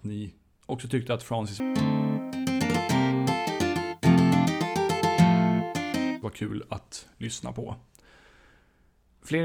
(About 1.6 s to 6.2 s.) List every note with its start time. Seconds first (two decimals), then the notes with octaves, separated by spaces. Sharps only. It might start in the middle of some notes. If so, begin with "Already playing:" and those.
Already playing: C4 D#4
1.75 D3 A3
2.33 C4
2.47 C4
2.61 A#3 D4
2.70 A#4
2.74 F4 A4
2.89 C3 G3 A#3 G4 A#4
3.27 F4 A4
3.47 D#4 G4
3.60 D4 F4
3.76 F4 A4
4.03 C3 F3 A3 F4 A4
4.18 F4 A4
4.32 D4 F4
4.47 D#4 G4
4.61 F4 A4
4.76 G4 A#4
4.89 F4 A4
5.03 F4 A4
5.18 A2 F3 A3
5.75 D4 F4
5.94 C4 D#4